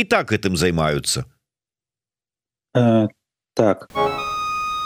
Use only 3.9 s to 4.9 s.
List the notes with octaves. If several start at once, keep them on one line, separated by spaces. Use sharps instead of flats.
E2 C#3 G#3 C#4 C#6
E6
D#6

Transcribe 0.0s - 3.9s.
і так гэтым займаются э, так.